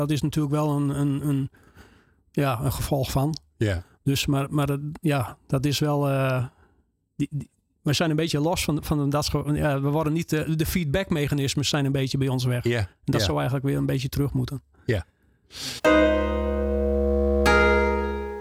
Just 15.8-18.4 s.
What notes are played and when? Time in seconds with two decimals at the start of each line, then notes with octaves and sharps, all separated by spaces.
15.84 C#2 D#4 B4 C5
17.46 G#4 A#4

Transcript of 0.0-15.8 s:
Dat is natuurlijk wel een, een, een, ja, een gevolg van. Ja. Dus, maar, maar ja, dat is wel. Uh, die, die, we zijn een beetje los van, van dat. Ja, we worden niet. De, de feedbackmechanismes zijn een beetje bij ons weg. Ja, en dat zou eigenlijk weer een beetje terug moeten. Ja.